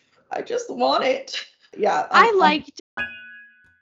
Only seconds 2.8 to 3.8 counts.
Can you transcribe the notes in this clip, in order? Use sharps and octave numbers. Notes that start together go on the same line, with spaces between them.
F#6 G#6 D#7 F7